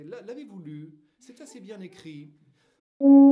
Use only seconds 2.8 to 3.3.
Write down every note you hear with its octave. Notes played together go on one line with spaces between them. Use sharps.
C#4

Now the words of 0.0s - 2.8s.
L'avez-vous lu? C'est assez bien écrit.